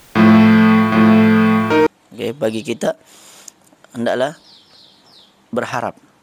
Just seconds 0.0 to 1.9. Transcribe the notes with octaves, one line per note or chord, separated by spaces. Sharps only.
A2 F3 A3
A2 F3 A3
D#4 A#4